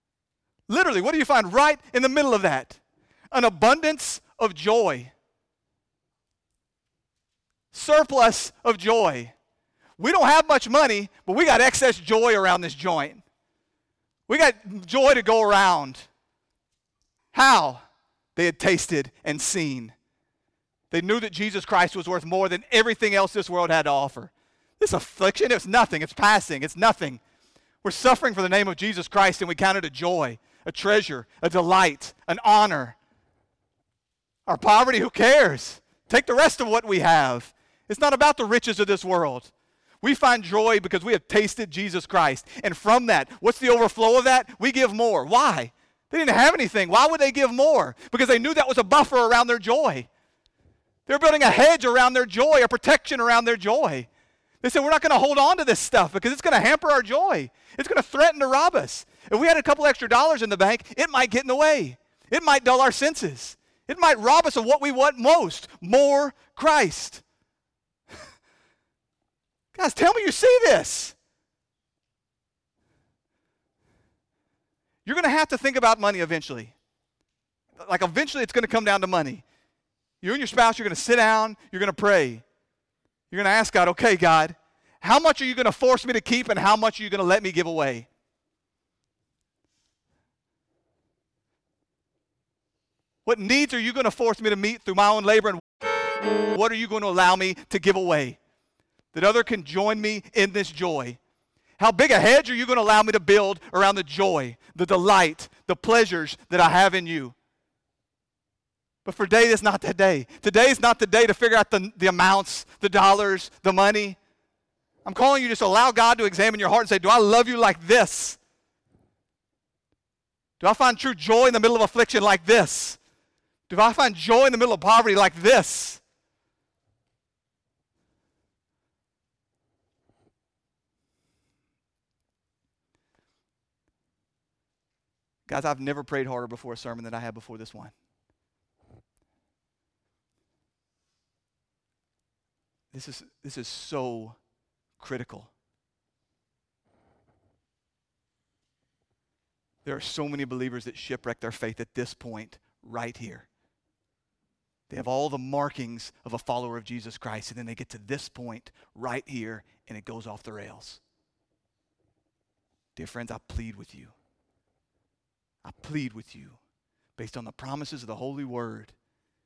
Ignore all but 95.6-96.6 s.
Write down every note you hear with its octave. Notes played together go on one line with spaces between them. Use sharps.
A4 A#4 C#5 G6
G#2 A3 G6